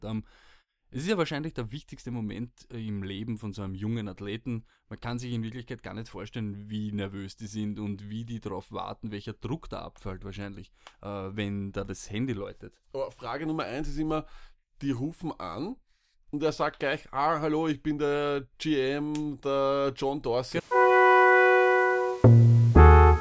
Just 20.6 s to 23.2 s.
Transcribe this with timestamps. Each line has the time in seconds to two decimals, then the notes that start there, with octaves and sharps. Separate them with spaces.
20.73 F#4 B4
22.24 A#2
22.76 D#2 F#4 G#4 A4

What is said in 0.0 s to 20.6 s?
Ähm, es ist ja wahrscheinlich der wichtigste Moment äh, im Leben von so einem jungen Athleten. Man kann sich in Wirklichkeit gar nicht vorstellen, wie nervös die sind und wie die darauf warten, welcher Druck da abfällt wahrscheinlich, äh, wenn da das Handy läutet. Aber Frage Nummer eins ist immer, die rufen an und er sagt gleich, ah, hallo, ich bin der GM, der John Dorsey.